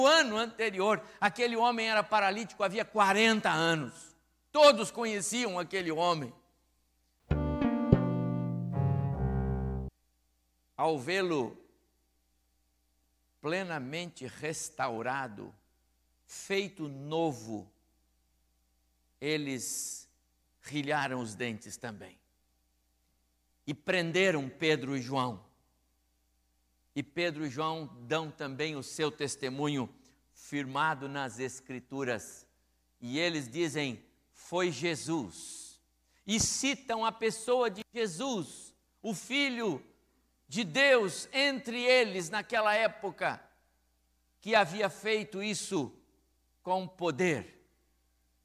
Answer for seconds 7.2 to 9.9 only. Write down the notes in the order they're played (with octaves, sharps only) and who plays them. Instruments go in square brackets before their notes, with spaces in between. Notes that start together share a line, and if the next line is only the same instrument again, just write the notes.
[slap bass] D2 [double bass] B3 D4
[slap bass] A#3 C#4
B2 F3
[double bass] G2 C#3
C2